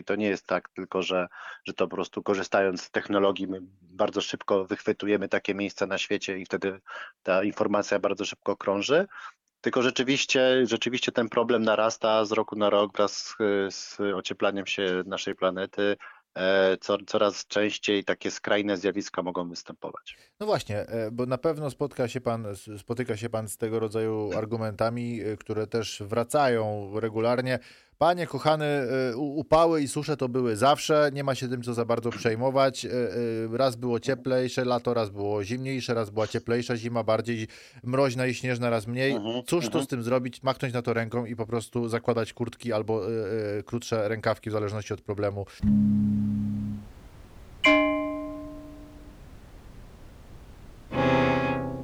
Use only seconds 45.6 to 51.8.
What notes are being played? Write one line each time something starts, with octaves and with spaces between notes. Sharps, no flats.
G#2 C#3
D4 D#5 C6 C7 D7 F#7
E2 C3 C#4